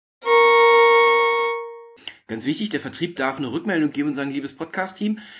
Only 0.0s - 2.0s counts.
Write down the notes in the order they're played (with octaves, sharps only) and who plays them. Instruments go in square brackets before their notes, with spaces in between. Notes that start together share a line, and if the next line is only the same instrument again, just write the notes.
[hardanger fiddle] A#4 C#6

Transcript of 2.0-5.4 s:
Ganz wichtig, der Vertrieb darf eine Rückmeldung geben und sagen, liebes Podcast-Team,